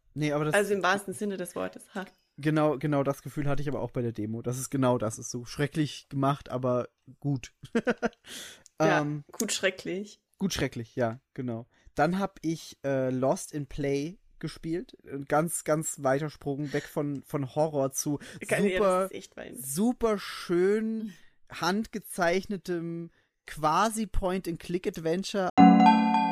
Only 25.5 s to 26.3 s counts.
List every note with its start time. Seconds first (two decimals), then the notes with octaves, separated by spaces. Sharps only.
25.58 F#3 A3 C#4 F#5
25.80 F#5
25.86 A5
26.14 A5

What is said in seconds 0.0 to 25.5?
Nee, aber das Also im wahrsten Sinne des Wortes. Ha. genau genau das Gefühl hatte ich aber auch bei der Demo. Das ist genau das ist so schrecklich gemacht, aber gut. Ja, ähm, gut schrecklich. Gut schrecklich, ja, genau. Dann habe ich äh, Lost in Play gespielt, ganz ganz weiter Sprung weg von von Horror zu Ja, super Wein. super schön handgezeichnetem quasi Point-and-Click-Adventure.